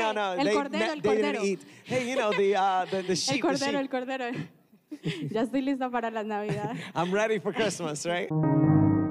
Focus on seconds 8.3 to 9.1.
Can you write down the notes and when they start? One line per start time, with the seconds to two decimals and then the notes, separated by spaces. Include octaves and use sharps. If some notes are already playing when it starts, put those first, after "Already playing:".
Already playing: D#3
8.43 C#3 D#4
8.63 G#1
8.83 F#2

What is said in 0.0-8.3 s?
no, no, El they, cordero, ne- el they cordero. didn't eat. Hey, you know the uh, the, the El sheep. the cordero, el cordero. ya estoy lista para las Navidades. I'm ready for Christmas, right?